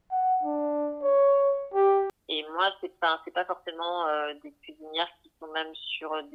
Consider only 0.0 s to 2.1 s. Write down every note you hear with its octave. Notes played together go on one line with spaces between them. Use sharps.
F#5
D4
C#5
G4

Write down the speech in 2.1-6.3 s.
et moi, c'est pas c'est pas forcément euh, des cuisinières qui sont même sur de